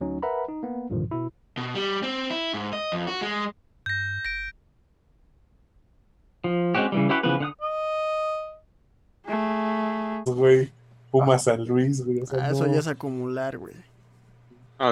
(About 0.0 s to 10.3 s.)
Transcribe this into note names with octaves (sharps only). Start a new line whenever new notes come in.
D2 F#3 C#4 D#4
A#4 B4 E5 F#5 A#5 B5
D#4
A#3 B3
C2 G2 A#2 D3 D#3 F3
B2 E4
B2
G3
C4
E4
G#2
D#5
F2
F#4
G#3
G2 G6 A#6
G1 A#6 D7
F3
G#3 C4 C#4 F#4 G4
C#3 E3 G3
C#4 E4 F#4 G4 B4
C#3 E3 F3 B3 B4
D3 F#5 D#6
D#5
A3 G#4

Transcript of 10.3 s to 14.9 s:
güey, Pumas San Luis, güey. O sea, Ah, eso no. ya es acumular, güey. A